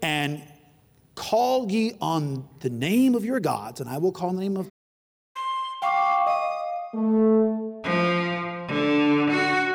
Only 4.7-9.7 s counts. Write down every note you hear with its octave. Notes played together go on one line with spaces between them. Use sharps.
C6
F5 G5 C#6 D6
D#5 F5 D#6
A3
F3
D3
F#4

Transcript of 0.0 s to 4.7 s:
And Call ye on the name of your gods, and I will call the name of